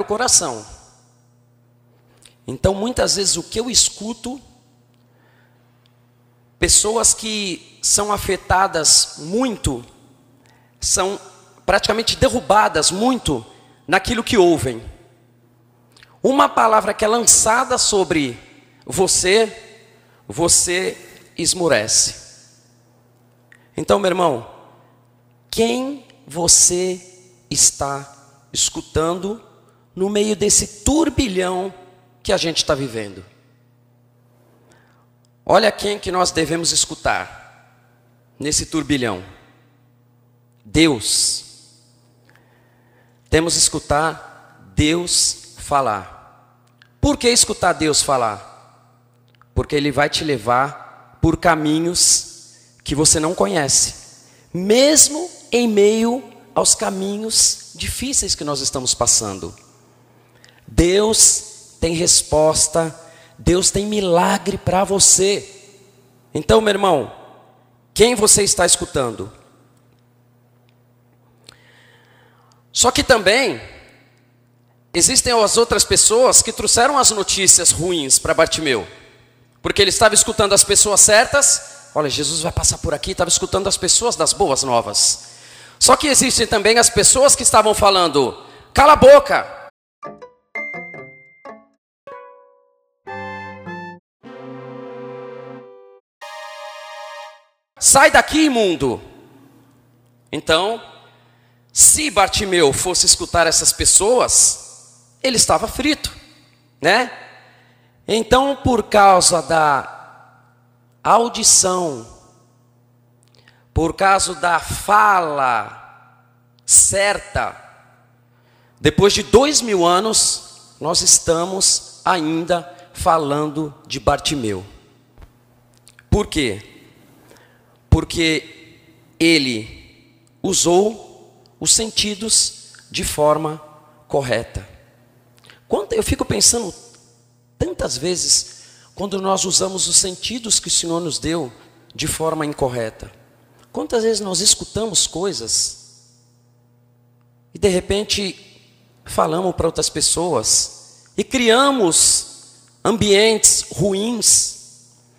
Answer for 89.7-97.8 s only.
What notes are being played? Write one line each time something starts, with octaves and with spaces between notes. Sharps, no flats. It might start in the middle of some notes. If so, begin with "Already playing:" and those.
C#2 D4 D6
B4
A3 D4 C7
F3 B3
D2 C3
A3 C#4
B4 C#5
G2 G4 C5 A5
F3 A5
C3 A#3 C4 G4 B4
D5 D#5 G#5 A#5 C6 A#6